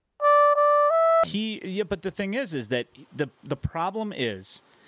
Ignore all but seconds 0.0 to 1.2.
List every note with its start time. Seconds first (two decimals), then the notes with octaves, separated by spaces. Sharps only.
0.22 D5
0.56 D5
0.90 E5